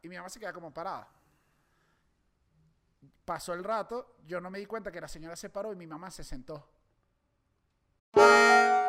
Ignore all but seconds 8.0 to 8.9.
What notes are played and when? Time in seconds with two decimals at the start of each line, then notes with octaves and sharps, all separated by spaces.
8.17 A#3 G#4 D5
8.49 F#5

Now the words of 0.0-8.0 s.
Y mi mamá se queda como parada. Pasó el rato, yo no me di cuenta que la señora se paró y mi mamá se sentó.